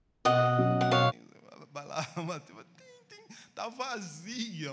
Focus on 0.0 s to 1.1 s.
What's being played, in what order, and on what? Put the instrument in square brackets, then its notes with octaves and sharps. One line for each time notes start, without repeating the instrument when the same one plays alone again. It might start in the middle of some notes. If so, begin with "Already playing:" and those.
[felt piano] B2 [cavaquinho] D#5 F#5
[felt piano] F#3 C#4
[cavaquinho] F#5
[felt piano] B2 [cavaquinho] C#5 F5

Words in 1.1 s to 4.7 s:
vai lá, está vazia.